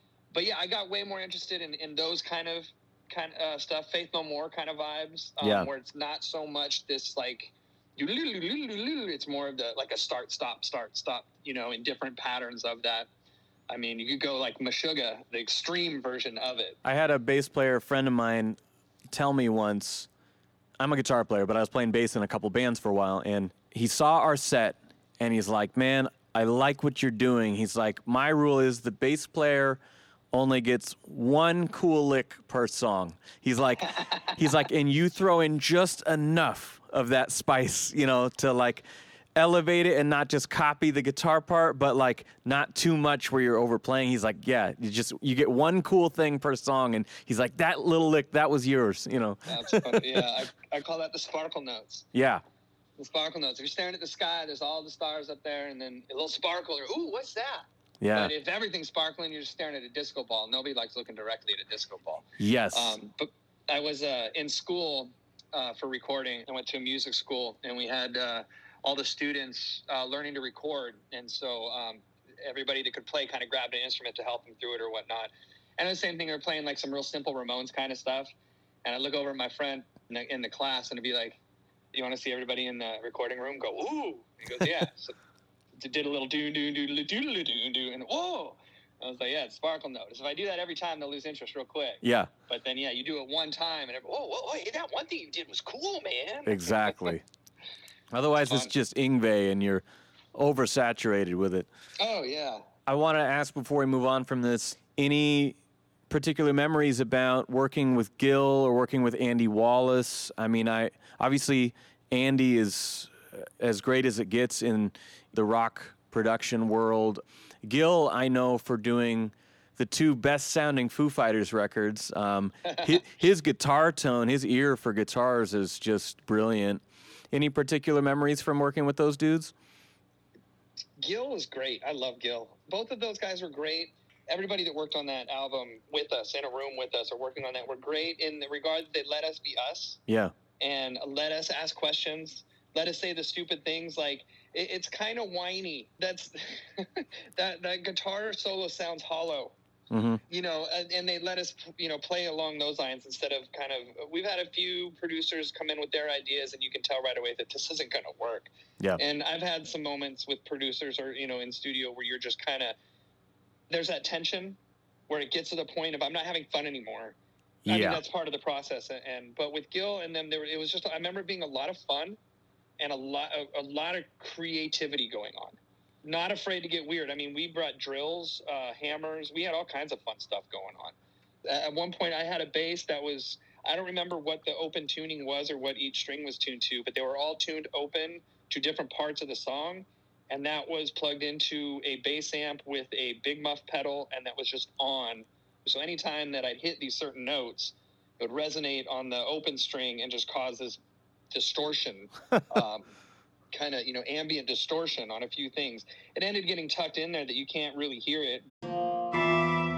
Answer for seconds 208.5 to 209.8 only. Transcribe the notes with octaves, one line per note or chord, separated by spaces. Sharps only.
F3 A#3
E2 F4 D5 E5 B5 D6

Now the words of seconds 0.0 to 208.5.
but yeah, I got way more interested in, in those kind of kind of uh, stuff, Faith No More kind of vibes, um, yeah. where it's not so much this like. It's more of the like a start, stop, start, stop. You know, in different patterns of that. I mean, you could go like Meshuggah, the extreme version of it. I had a bass player friend of mine tell me once I'm a guitar player, but I was playing bass in a couple bands for a while, and he saw our set, and he's like, "Man, I like what you're doing." He's like, "My rule is the bass player." only gets one cool lick per song. He's like, he's like, and you throw in just enough of that spice, you know, to like elevate it and not just copy the guitar part, but like not too much where you're overplaying. He's like, yeah, you just you get one cool thing per song, and he's like, that little lick, that was yours, you know. That's yeah, I, I call that the sparkle notes. Yeah. The sparkle notes. If you're staring at the sky, there's all the stars up there, and then a little sparkle. Or ooh, what's that? Yeah. But if everything's sparkling, you're just staring at a disco ball. Nobody likes looking directly at a disco ball. Yes. Um, but I was uh, in school uh, for recording. I went to a music school, and we had uh, all the students uh, learning to record, and so um, everybody that could play kind of grabbed an instrument to help them through it or whatnot. And the same thing, they're playing like some real simple Ramones kind of stuff. And I look over at my friend in the, in the class, and it'd be like, "You want to see everybody in the recording room go ooh?" He goes, "Yeah." so did a little do do do do do do do, and whoa. I was like, yeah, it's sparkle notice. If I do that every time, they'll lose interest real quick. yeah. But then, yeah, you do it one time, and everybody, whoa, whoa, whoa, hey, that one thing you did was cool, man. Exactly. Otherwise, it's just Yngwie, and you're oversaturated with it. Oh yeah. I want to ask before we move on from this any particular memories about working with Gil or working with Andy Wallace. I mean, I obviously Andy is uh, as great as it gets in the rock production world. Gil, I know for doing the two best sounding Foo Fighters records. Um, his, his guitar tone, his ear for guitars is just brilliant. Any particular memories from working with those dudes? Gil was great. I love Gil. Both of those guys were great. Everybody that worked on that album with us, in a room with us, or working on that, were great in the regard that they let us be us Yeah. and let us ask questions. Let us say the stupid things. Like it, it's kind of whiny. That's that that guitar solo sounds hollow. Hmm you know, and, and they let us, you know, play along those lines instead of kind of. We've had a few producers come in with their ideas, and you can tell right away that this isn't going to work. Yeah. And I've had some moments with producers or you know in studio where you're just kind of there's that tension where it gets to the point of I'm not having fun anymore. Yeah. I mean, that's part of the process. And, and but with Gil and them, there were- it was just I remember being a lot of fun and a lot a, a lot of creativity going on. Not afraid to get weird. I mean, we brought drills, uh, hammers. We had all kinds of fun stuff going on. At one point, I had a bass that was I don't remember what the open tuning was or what each string was tuned to, but they were all tuned open to different parts of the song. And that was plugged into a bass amp with a big muff pedal, and that was just on. So anytime that I'd hit these certain notes, it would resonate on the open string and just cause this distortion, um, kind of you know ambient distortion on a few things. It ended getting tucked in there that you can't really hear it.